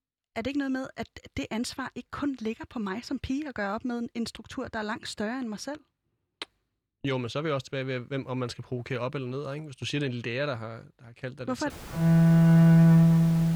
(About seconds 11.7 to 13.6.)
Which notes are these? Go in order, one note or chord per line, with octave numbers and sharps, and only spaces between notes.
E3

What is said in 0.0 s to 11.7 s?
er det ikke noget med, at det ansvar ikke kun ligger på mig som pige at gøre op med en, struktur, der er langt større end mig selv? Jo, men så er vi også tilbage ved, hvem, om man skal provokere op eller ned. Ikke? Hvis du siger, det er en lærer, der har, der har kaldt dig Hvorfor er